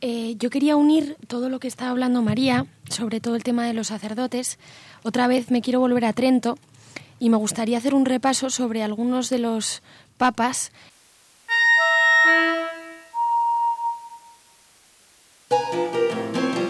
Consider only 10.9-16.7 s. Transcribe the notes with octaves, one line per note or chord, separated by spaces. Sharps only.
A#5
E5
E4
A#5
B4 G#5 A#5
F3 D4
G4 A#4
F2 A2
F3 C4 B4 C#5
F3 G3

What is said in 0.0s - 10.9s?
Eh, yo quería unir todo lo que estaba hablando María sobre todo el tema de los sacerdotes. Otra vez me quiero volver a Trento y me gustaría hacer un repaso sobre algunos de los papas